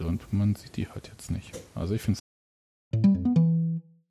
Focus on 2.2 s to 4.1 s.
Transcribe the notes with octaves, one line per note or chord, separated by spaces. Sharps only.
A2
G3
F2
B3
E3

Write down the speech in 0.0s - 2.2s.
Und man sieht die halt jetzt nicht. Also ich finde